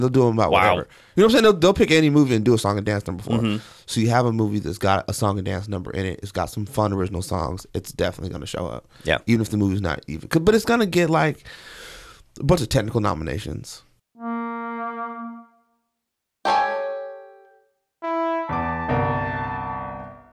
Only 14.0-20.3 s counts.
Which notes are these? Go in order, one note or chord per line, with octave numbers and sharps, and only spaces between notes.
A#3
G4 A4 C#5 G#5
E4
E2 A5 D6
G1 C2 A#4